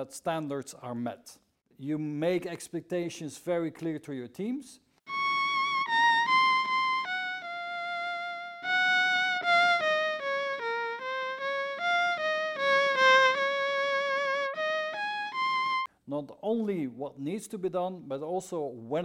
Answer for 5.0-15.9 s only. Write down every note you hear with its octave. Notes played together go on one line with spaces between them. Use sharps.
C#6
A#5
C6
C6
F#5
F5
F#5
F5
D#5
C#5
A#4
C5
C#5
F5
D#5
C#5
C5
C#5
D#5
G#5
C6